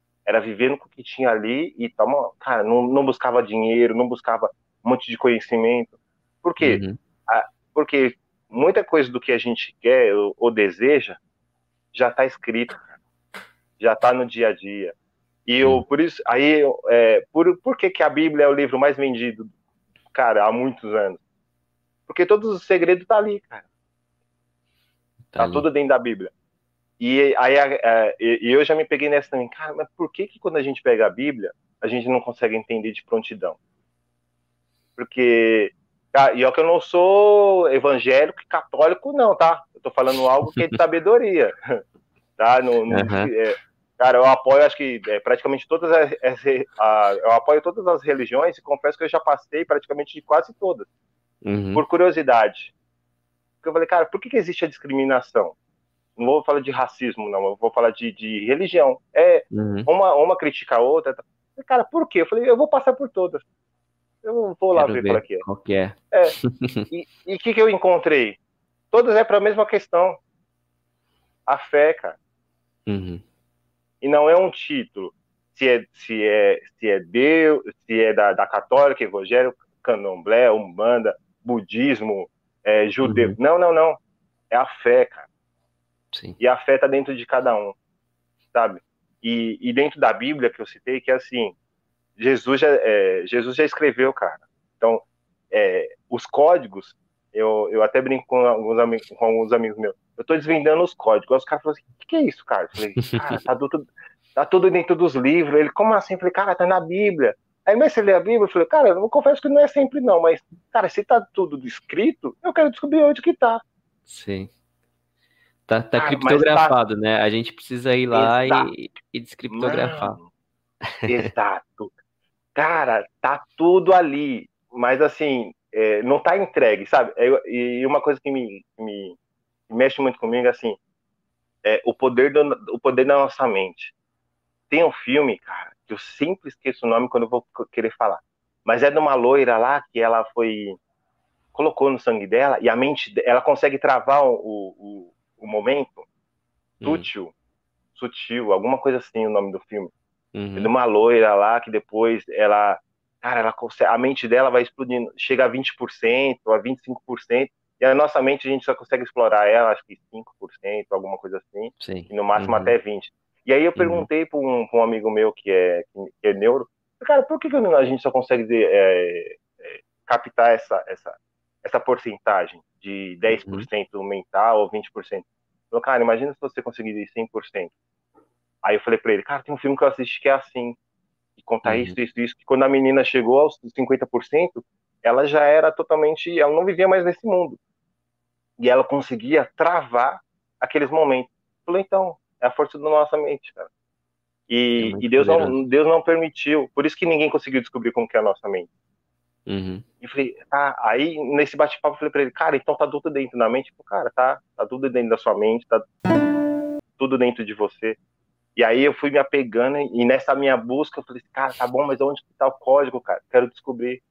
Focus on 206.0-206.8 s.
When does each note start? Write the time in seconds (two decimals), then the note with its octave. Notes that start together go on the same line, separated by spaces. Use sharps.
206.05 F#3
206.10 E4
206.15 D4